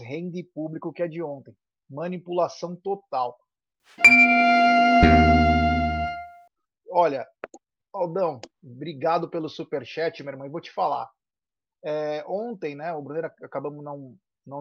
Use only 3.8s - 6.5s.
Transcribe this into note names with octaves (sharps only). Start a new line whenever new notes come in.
B3 F5 D7
D#2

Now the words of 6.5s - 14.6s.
Olha, Aldão, obrigado pelo super chat, meu irmão. E vou te falar. É, ontem, né, o Bruno acabamos não, não